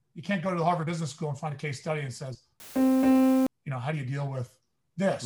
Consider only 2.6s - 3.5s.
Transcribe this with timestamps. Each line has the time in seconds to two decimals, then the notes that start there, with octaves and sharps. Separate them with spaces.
2.76 C4
3.03 C4